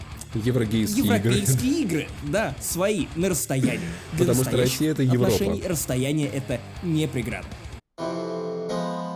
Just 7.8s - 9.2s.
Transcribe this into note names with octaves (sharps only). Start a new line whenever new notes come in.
F2 C3 E3
F3 G#3 B3